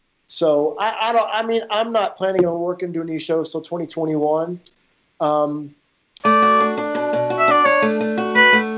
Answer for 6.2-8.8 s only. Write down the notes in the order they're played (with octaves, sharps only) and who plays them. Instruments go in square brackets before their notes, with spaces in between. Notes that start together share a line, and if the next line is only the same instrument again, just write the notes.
[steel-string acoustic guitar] A3 [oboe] D5
[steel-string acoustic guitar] F#4
D4
D4
B2
B2
F#4
[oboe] E5
[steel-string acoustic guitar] D4 [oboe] D5
[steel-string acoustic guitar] D4 [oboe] C#5
[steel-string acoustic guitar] A3
A3
F#4
[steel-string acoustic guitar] A3 [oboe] B4
[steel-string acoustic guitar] A3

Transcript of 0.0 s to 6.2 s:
So I, I don't. I mean, I'm not planning on working doing these shows till 2021. Um,